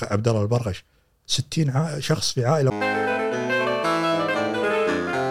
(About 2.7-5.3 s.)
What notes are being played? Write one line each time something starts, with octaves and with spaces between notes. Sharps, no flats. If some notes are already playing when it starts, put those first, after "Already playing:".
Already playing: G#2
C4 C5
A4
A3 B4
A4
B2 B4
C5
A3
D5
E3 E5
E5
G#2
D5
C5
A2 D5
B4
G#3 G#4
A4
F2 D4
F4
C3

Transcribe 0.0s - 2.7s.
عبد الله البرغش 60 ع- شخص في عائلة